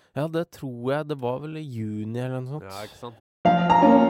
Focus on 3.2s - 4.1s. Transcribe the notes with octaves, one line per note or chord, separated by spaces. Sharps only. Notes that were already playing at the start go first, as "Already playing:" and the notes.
F3 F5
A#5
A#3 C#4 F4